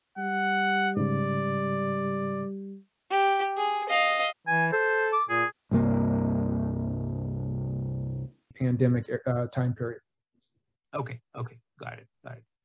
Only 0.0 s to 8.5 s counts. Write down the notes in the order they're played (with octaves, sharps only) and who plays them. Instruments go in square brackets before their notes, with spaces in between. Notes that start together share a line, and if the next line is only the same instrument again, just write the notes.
[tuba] G3 [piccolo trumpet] F#5
[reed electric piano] G#2 C#3 [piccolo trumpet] D5
[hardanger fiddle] G4
G#4
D#5 F5
[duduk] E3 [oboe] G#5
[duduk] A4 [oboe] C5
[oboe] D6
[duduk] A#2 [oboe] G#4
[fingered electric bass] C2 G2 C3 A#3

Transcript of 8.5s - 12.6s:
pandemic uh, time period. Okay, okay, got it, got it.